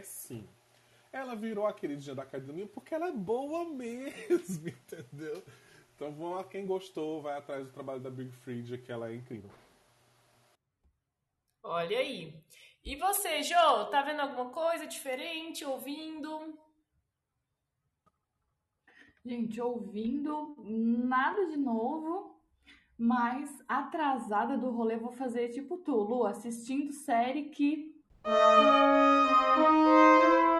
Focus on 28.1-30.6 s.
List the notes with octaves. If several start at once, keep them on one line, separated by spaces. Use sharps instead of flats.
A3 D#5
C#4
D#5
C4
D#4
C5
E4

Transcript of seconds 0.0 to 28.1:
sim. Ela virou a queridinha da academia porque ela é boa mesmo, entendeu? Então vamos lá, quem gostou, vai atrás do trabalho da Big Freedia, que ela é incrível. Olha aí. E você, Jo, tá vendo alguma coisa diferente, ouvindo? Gente, ouvindo nada de novo, mas atrasada do rolê, vou fazer tipo tu, Lu, assistindo série que